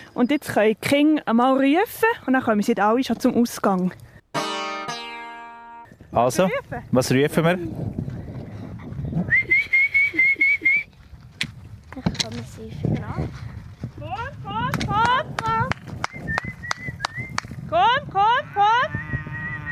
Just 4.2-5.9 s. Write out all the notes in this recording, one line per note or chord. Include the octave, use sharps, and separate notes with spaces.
G3 A3 D#4
A#3